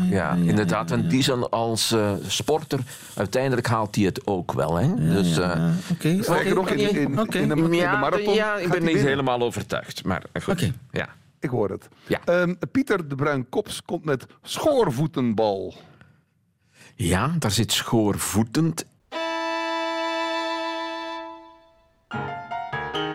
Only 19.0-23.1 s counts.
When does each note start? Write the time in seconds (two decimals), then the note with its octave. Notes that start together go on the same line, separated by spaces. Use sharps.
19.12 E4 A5
22.11 F#1 G#2 G#5 F6
22.24 F5 A5
22.51 F5 F#5 A#5
22.73 D2 A#4 G#6
22.94 D#3 D#4 G#4 F6 F#7 G7